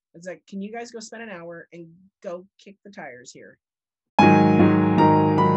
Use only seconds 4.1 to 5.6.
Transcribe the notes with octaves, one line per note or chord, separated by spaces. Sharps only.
G#2 D#3 F#3 G#5
G#2 D#3 F#3
G#2 D#3 F#3 A#5
D#3 F#3 B5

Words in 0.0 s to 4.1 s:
It's like, can you guys go spend an hour and go kick the tires here?